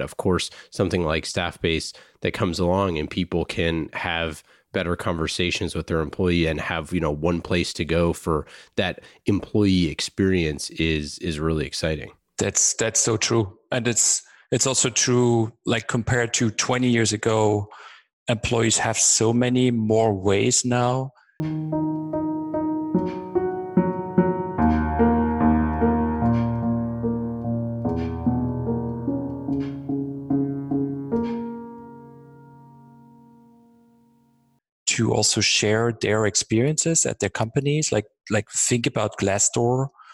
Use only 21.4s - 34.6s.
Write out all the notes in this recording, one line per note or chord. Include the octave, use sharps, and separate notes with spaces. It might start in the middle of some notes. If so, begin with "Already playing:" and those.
Already playing: D#3
D#4
D#4
D#4
F#3
F#4
F#3
F#3
D#2
A#3
D#2
A#3
A#2
A#2
A#3
A#2
E2
B2
A#3
C#4
C#3
C#3
C#3
C#3
A#3